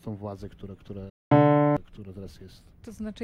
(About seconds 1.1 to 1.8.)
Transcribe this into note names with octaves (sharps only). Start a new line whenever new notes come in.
D3